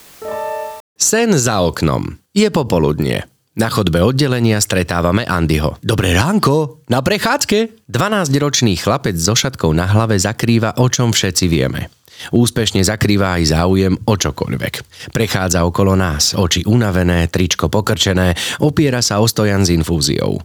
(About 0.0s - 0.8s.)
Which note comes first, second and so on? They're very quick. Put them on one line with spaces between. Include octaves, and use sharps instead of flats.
A4 D#5 D5 A5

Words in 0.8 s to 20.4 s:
Sen za oknom. Je popoludnie. Na chodbe oddelenia stretávame Andyho. Dobré ránko, na prechádzke. 12-ročný chlapec so šatkou na hlave zakrýva, o čom všetci vieme. Úspešne zakrýva aj záujem o čokoľvek. Prechádza okolo nás, oči unavené, tričko pokrčené, opiera sa o stojan s infúziou.